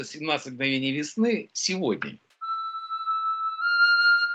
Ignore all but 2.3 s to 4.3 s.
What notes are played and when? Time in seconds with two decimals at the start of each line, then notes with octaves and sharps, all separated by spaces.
2.42 E6
3.61 F6